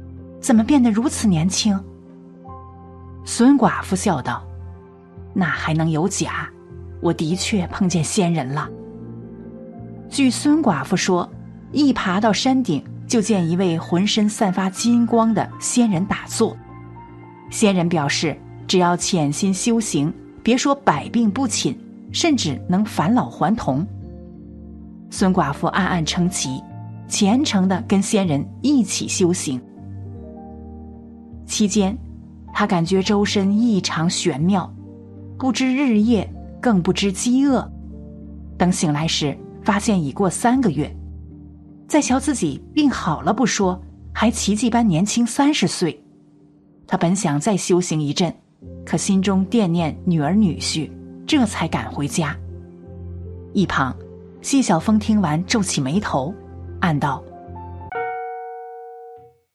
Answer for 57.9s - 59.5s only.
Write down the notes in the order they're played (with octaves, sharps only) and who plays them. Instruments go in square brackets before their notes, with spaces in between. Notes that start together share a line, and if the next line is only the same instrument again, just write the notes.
[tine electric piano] A#4 F#5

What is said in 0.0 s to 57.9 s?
怎么变得如此年轻？”孙寡妇笑道：“那还能有假？”我的确碰见仙人了。据孙寡妇说，一爬到山顶，就见一位浑身散发金光的仙人打坐。仙人表示，只要潜心修行，别说百病不侵，甚至能返老还童。孙寡妇暗暗称奇，虔诚的跟仙人一起修行。期间，他感觉周身异常玄妙，不知日夜。更不知饥饿。等醒来时，发现已过三个月。再瞧自己病好了不说，还奇迹般年轻三十岁。他本想再修行一阵，可心中惦念女儿女婿，这才赶回家。一旁，谢晓峰听完皱起眉头，暗道